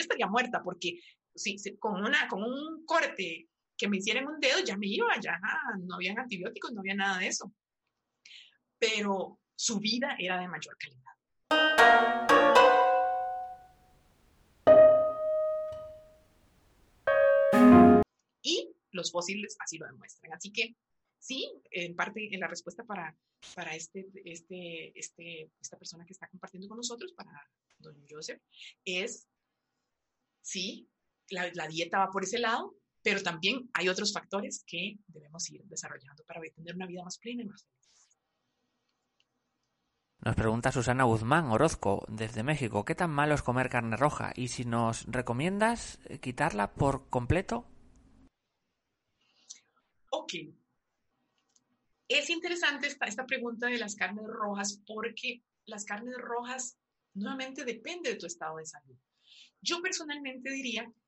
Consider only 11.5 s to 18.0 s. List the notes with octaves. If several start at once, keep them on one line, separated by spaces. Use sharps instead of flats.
D#4
B2 A#3 F#4 A#4
F3 A#3 D4 C#5
B4 C5 F#5
D#5
C#5 D#5 G6
G#3 B3 G#4 D#5
F#2 F4 D#6